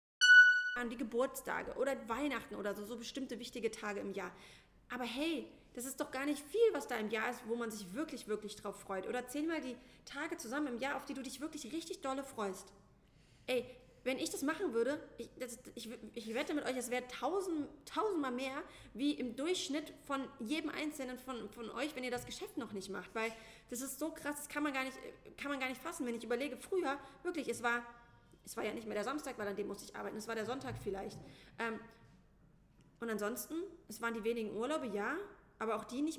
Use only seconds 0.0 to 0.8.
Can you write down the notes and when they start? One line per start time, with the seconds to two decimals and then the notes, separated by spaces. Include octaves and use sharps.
0.21 F#6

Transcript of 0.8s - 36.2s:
Ahnung, die Geburtstage oder Weihnachten oder so, so bestimmte wichtige Tage im Jahr. Aber hey, das ist doch gar nicht viel, was da im Jahr ist, wo man sich wirklich, wirklich drauf freut. Oder zähl mal die Tage zusammen im Jahr, auf die du dich wirklich richtig dolle freust. Ey, wenn ich das machen würde, ich, das, ich, ich wette mit euch, es wäre tausend, tausendmal mehr wie im Durchschnitt von jedem Einzelnen von, von euch, wenn ihr das Geschäft noch nicht macht. Weil das ist so krass, das kann man gar nicht, kann man gar nicht fassen. Wenn ich überlege, früher, wirklich, es war, es war ja nicht mehr der Samstag, weil an dem musste ich arbeiten, es war der Sonntag vielleicht. Ähm, und ansonsten, es waren die wenigen Urlaube, ja, aber auch die nicht